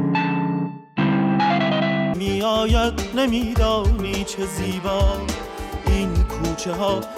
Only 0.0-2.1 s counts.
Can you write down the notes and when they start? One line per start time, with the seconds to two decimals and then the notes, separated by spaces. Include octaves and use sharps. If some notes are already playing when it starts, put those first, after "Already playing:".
Already playing: D3 F3 G#3 C#4
0.15 A5
0.98 D3 G3 C4 E4
1.40 G#5
1.50 F5
1.60 E5
1.72 D#5
1.82 E5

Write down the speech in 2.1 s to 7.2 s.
می آید نمیدانی چه زیبا. این کوچه ها